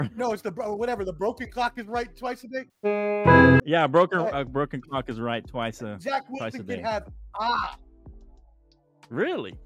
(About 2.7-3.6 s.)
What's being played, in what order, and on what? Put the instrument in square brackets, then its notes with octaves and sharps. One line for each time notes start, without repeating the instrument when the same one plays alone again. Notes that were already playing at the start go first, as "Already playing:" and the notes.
[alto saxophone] G#3
[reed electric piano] F2 B4 [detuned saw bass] C3 [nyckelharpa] E4 G#4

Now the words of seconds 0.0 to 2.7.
No, no, it's the bro- whatever. The broken clock is right twice a day.